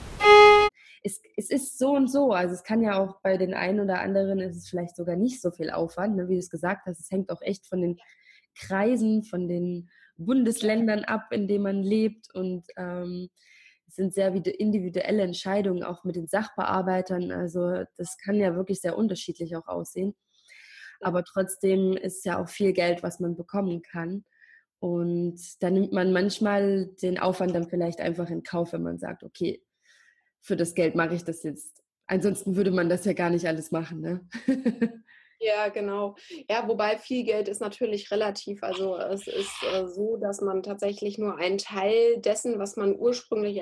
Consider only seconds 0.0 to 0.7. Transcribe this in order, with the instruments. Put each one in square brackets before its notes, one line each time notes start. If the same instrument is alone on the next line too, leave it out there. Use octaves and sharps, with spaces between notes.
[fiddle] G#4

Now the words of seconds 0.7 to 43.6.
es, es ist so und so. Also es kann ja auch bei den einen oder anderen ist es vielleicht sogar nicht so viel Aufwand, ne, wie du es gesagt hast. Es hängt auch echt von den Kreisen, von den Bundesländern ab, in denen man lebt und ähm, es sind sehr individuelle Entscheidungen, auch mit den Sachbearbeitern. Also das kann ja wirklich sehr unterschiedlich auch aussehen. Aber trotzdem ist ja auch viel Geld, was man bekommen kann. Und da nimmt man manchmal den Aufwand dann vielleicht einfach in Kauf, wenn man sagt, okay, für das Geld mache ich das jetzt. Ansonsten würde man das ja gar nicht alles machen, ne? Ja, genau. Ja, wobei viel Geld ist natürlich relativ. Also es ist äh, so, dass man tatsächlich nur einen Teil dessen, was man ursprünglich